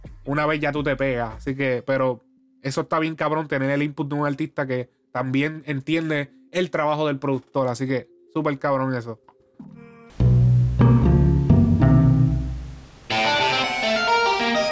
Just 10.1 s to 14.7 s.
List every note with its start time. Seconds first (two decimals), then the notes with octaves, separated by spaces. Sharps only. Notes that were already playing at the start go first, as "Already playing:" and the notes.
10.20 B1
10.79 B2 G#3 A#3
11.01 C#2 C#3 F3
11.49 F#2 E3 A#3
11.80 B1 C3 D#3
13.10 A2
13.25 D4
13.40 C3
13.52 C4
13.64 F#5
13.83 A3
13.96 F5
14.07 A#4
14.26 G4
14.40 A#3
14.55 D#5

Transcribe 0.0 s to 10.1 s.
Una vez ya tú te pegas. Así que, pero eso está bien cabrón, tener el input de un artista que también entiende el trabajo del productor. Así que, súper cabrón eso.